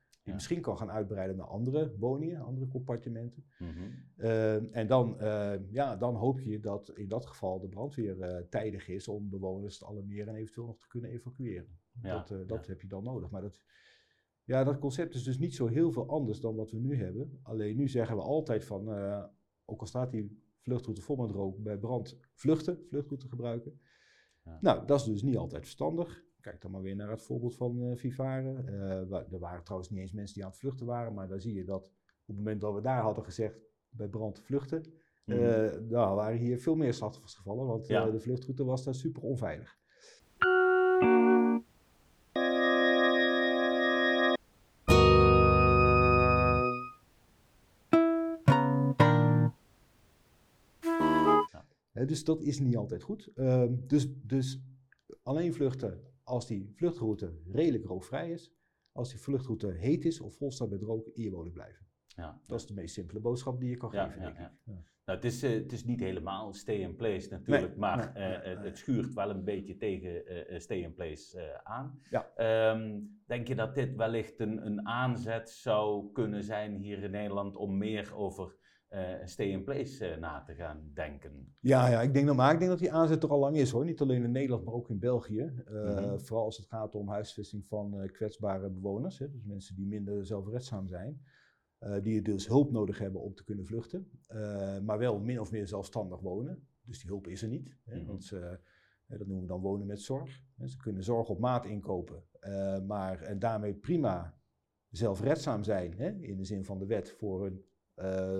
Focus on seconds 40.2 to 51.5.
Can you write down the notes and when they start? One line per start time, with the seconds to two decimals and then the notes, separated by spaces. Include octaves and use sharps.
40.42 F#4 F6 F#6
41.02 A#3 D4
42.36 C4 F4 D5 D#5 G#6 A#6
44.89 D2 G2 B2 F#4 A#4 D#5 D#6
47.93 E4
48.48 C#3 B3 A#5
49.00 A#2 D#3 D4 A#4 B5
50.84 E4
50.99 D#2 B5
51.26 G#4